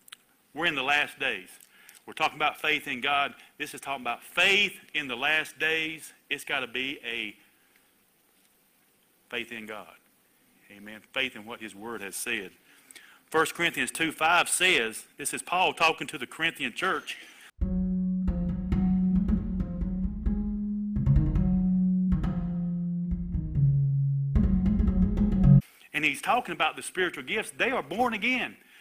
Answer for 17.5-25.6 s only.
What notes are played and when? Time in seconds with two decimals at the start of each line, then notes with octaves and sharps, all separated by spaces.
17.61 F#3
18.28 F3
18.49 F#3
18.72 F#3
19.15 G#3
19.28 G#3
19.37 F#3
19.60 F3
19.81 F#3
20.04 G#3
20.26 G#3
20.96 C3
21.06 C#3
21.16 D#3
21.26 F3
21.35 F#3
22.12 D#3
22.23 F3
23.11 F3
23.34 D#3
23.55 C#3
24.35 G#3
24.43 F#3
24.66 G#3
24.79 G#3
24.87 F#3
25.02 G#3
25.17 G#3
25.32 F#3
25.43 C#3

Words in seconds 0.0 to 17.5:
we're in the last days. We're talking about faith in God. This is talking about faith in the last days. It's got to be a faith in God. Amen. Faith in what His Word has said. 1 Corinthians 2 5 says, this is Paul talking to the Corinthian church,